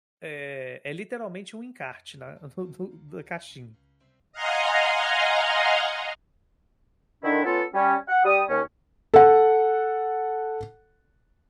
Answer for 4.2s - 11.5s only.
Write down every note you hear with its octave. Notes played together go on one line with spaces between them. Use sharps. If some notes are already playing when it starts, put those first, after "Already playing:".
D#5 F5 F#5 G#5 A#5 C6
D3 D#3 D4 E4
B3 C#4 F4 A4
G3 C#4
F#5
G3 D#6
D#2 C#4
A4 F#5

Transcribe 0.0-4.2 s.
é, é literalmente um encarte na, no, no, da caixinha.